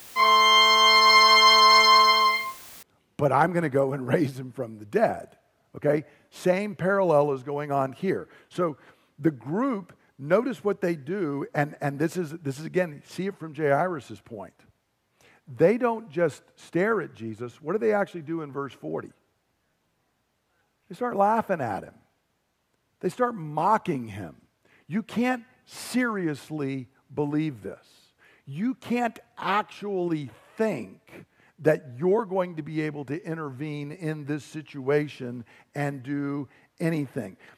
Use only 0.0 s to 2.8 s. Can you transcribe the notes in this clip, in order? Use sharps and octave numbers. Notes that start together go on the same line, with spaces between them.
A3 C6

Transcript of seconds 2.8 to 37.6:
but I'm going to go and raise him from the dead. Okay? Same parallel is going on here. So the group, notice what they do, and, and this, is, this is again, see it from Jairus' point. They don't just stare at Jesus. What do they actually do in verse 40? They start laughing at him, they start mocking him. You can't seriously believe this. You can't actually think that you're going to be able to intervene in this situation and do anything.